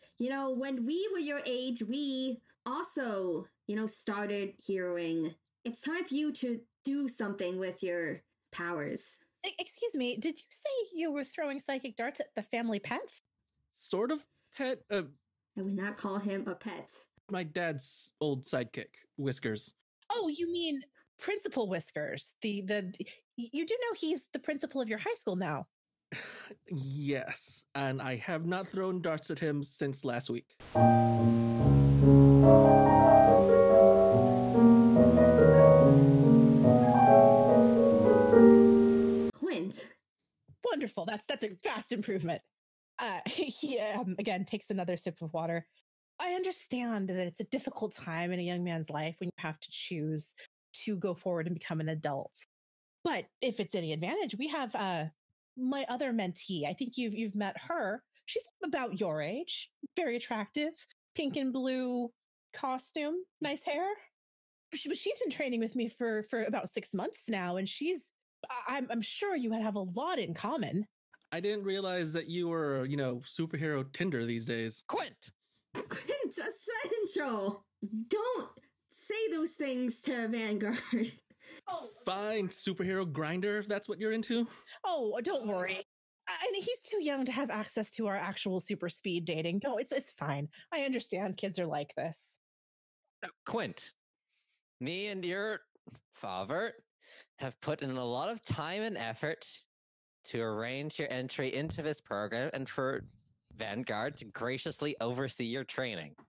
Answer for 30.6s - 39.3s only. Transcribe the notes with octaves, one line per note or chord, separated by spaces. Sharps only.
A#2 D#5 G5
A#2
C#2
C#3
G#2 C#5 E5
D#5 G5
G#2 G5 A#5
E5
D#5 G5
G3 A#4 C#5
A#4 C#5
G3 C#5 E5
C#5 E5
B2
A#3
E2 B4 D#5
B4 D#5
D#3 A#4 C#5
C#5
B4 D#5
C#3
A#3
B2 B4 D#5
G#5
G5
G#3 C#5 E5
A#3 B4 D#5
A#4 C#5
G#2
G#4 B4
A#3 G4 A#4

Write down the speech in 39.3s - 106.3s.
Quint. Wonderful. That's that's a vast improvement. Uh, he um, again takes another sip of water. I understand that it's a difficult time in a young man's life when you have to choose to go forward and become an adult. But if it's any advantage, we have uh, my other mentee. I think you've you've met her. She's about your age, very attractive, pink and blue costume, nice hair. She, she's been training with me for for about six months now, and she's. I- I'm, I'm sure you have a lot in common. I didn't realize that you were, you know, superhero Tinder these days. Quint! Quint Essential. Don't say those things to Vanguard. Oh. Fine, superhero Grindr, if that's what you're into. Oh, don't worry. And he's too young to have access to our actual super speed dating. No, it's it's fine. I understand kids are like this. Now, Quint, me and your father have put in a lot of time and effort to arrange your entry into this program and for Vanguard to graciously oversee your training.